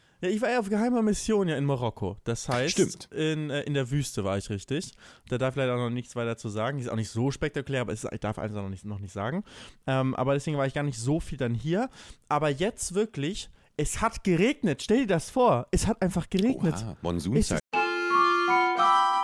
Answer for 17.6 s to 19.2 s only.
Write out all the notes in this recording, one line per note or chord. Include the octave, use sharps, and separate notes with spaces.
F4 A4 G#5 E7
C#6 D6
F#5 B5 C#7
F5 G5 B5 D6 E6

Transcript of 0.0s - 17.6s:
Ja, ich war ja auf geheimer Mission ja in Marokko. Das heißt, Stimmt. In, äh, in der Wüste war ich richtig. Da darf ich leider auch noch nichts weiter zu sagen. Die ist auch nicht so spektakulär, aber es ist, ich darf alles noch nicht, noch nicht sagen. Ähm, aber deswegen war ich gar nicht so viel dann hier. Aber jetzt wirklich, es hat geregnet. Stell dir das vor. Es hat einfach geregnet. Oha, Es Monsunzeit.